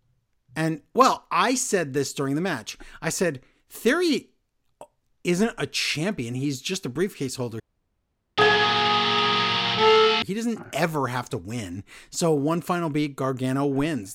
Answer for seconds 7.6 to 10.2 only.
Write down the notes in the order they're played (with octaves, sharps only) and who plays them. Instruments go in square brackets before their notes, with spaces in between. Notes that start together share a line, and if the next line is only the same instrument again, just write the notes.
[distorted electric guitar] A#2 F#3 [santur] G#4 G#5
[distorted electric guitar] A3 F5 [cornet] A4